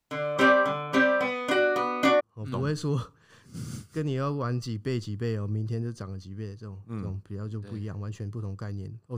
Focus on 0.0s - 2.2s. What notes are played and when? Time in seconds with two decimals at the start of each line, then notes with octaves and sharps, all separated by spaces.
0.11 D3
0.39 G3 C4 G4 D5
0.66 D3
0.93 G3 C4 G4 D5
1.21 B3
1.48 D4 F#4
1.76 B3
2.03 D4 F#4